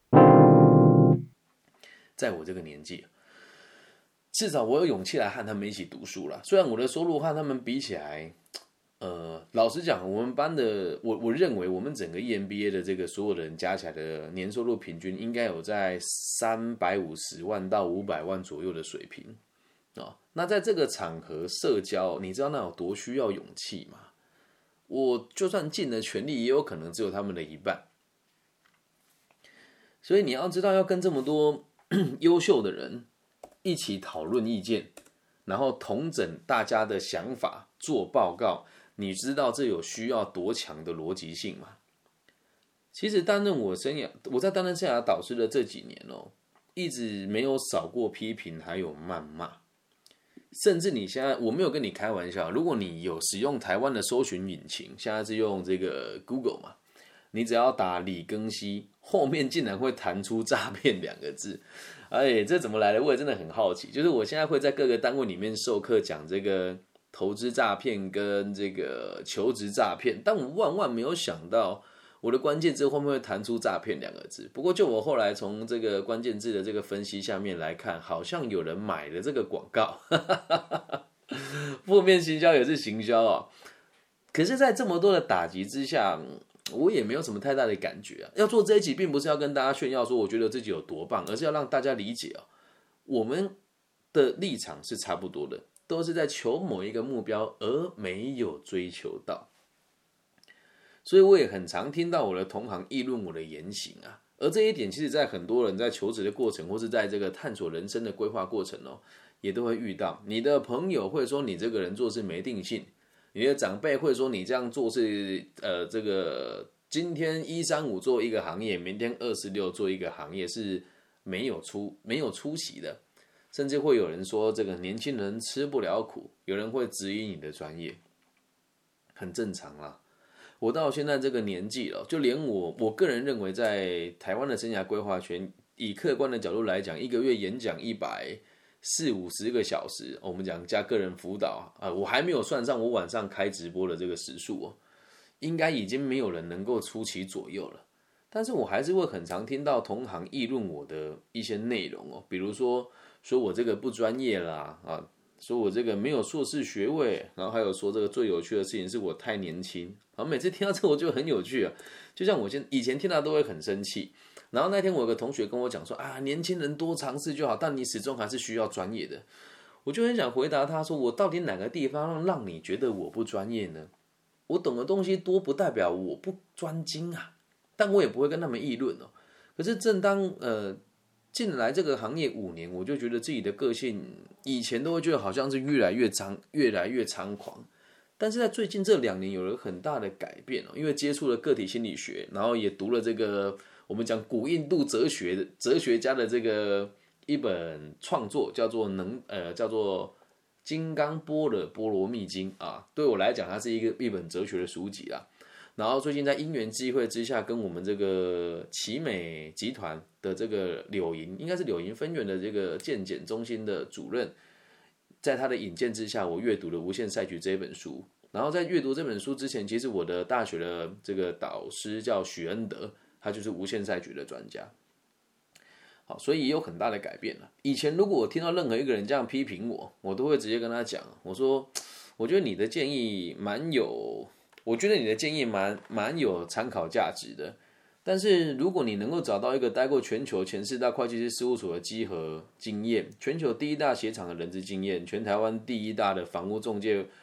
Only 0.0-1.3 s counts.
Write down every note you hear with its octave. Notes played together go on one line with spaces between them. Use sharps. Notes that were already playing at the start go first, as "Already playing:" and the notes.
B2 D3 D#3 G3 C4 F4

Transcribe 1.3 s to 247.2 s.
在我这个年纪，至少我有勇气来和他们一起读书了。虽然我的收入和他们比起来，呃，老实讲，我们班的我我认为，我们整个 EMBA 的这个所有的人加起来的年收入平均应该有在三百五十万到五百万左右的水平 啊。那在这个场合社交，你知道那有多需要勇气吗？我就算尽了全力，也有可能只有他们的一半。所以你要知道，要跟这么多优秀的人一起讨论意见，然后统整大家的想法做报告，你知道这有需要多强的逻辑性吗？其实担任我生涯，我在担任生涯导师的这几年哦，一直没有少过批评，还有谩骂。甚至你现在我没有跟你开玩笑，如果你有使用台湾的搜寻引擎，现在是用这个 Google 嘛，你只要打李庚希，后面竟然会弹出诈骗两个字，哎，这怎么来的？我也真的很好奇。就是我现在会在各个单位里面授课讲这个投资诈骗跟这个求职诈骗，但我万万没有想到。我的关键字会不会弹出诈骗两个字？不过就我后来从这个关键字的这个分析下面来看，好像有人买了这个广告，负面行销也是行销啊。可是，在这么多的打击之下，我也没有什么太大的感觉啊。要做这一集，并不是要跟大家炫耀说我觉得自己有多棒，而是要让大家理解啊，我们的立场是差不多的，都是在求某一个目标，而没有追求到。所以我也很常听到我的同行议论我的言行啊，而这一点其实，在很多人在求职的过程，或是在这个探索人生的规划过程哦，也都会遇到。你的朋友会说你这个人做事没定性，你的长辈会说你这样做是呃，这个今天一三五做一个行业，明天二十六做一个行业是没有出没有出息的，甚至会有人说这个年轻人吃不了苦，有人会质疑你的专业，很正常啦。我到现在这个年纪了，就连我，我个人认为，在台湾的生涯规划圈，以客观的角度来讲，一个月演讲一百四五十个小时，我们讲加个人辅导啊，我还没有算上我晚上开直播的这个时数哦，应该已经没有人能够出其左右了。但是我还是会很常听到同行议论我的一些内容哦，比如说说我这个不专业啦啊。说我这个没有硕士学位，然后还有说这个最有趣的事情是我太年轻。然后每次听到这我就很有趣啊，就像我现以前听到都会很生气。然后那天我有个同学跟我讲说啊，年轻人多尝试就好，但你始终还是需要专业的。我就很想回答他说，我到底哪个地方让你觉得我不专业呢？我懂的东西多不代表我不专精啊，但我也不会跟他们议论哦。可是正当呃。进来这个行业五年，我就觉得自己的个性以前都会觉得好像是越来越张，越来越猖狂，但是在最近这两年有了很大的改变哦，因为接触了个体心理学，然后也读了这个我们讲古印度哲学的哲学家的这个一本创作，叫做能呃叫做《金刚波的波罗蜜经》啊，对我来讲，它是一个一本哲学的书籍啊。然后最近在因缘机会之下，跟我们这个奇美集团的这个柳营，应该是柳营分院的这个健检中心的主任，在他的引荐之下，我阅读了《无限赛局》这本书。然后在阅读这本书之前，其实我的大学的这个导师叫许恩德，他就是《无限赛局》的专家。好，所以也有很大的改变了。以前如果我听到任何一个人这样批评我，我都会直接跟他讲，我说，我觉得你的建议蛮有。我觉得你的建议蛮蛮有参考价值的，但是如果你能够找到一个待过全球前四大会计师事务所的稽核经验，全球第一大鞋厂的人资经验，全台湾第一大的房屋中介